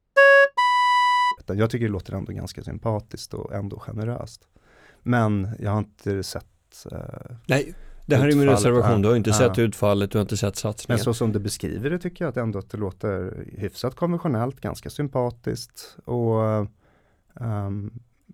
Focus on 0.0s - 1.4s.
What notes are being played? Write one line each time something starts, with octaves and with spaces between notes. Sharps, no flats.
C#5
B5